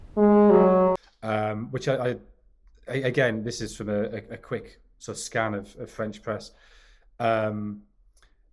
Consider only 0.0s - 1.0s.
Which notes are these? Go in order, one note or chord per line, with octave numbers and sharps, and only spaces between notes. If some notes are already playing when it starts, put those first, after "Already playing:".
G#3
F#3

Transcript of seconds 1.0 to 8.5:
Um, which I, I, again, this is from a, a, quick sort of scan of, of French press. Um,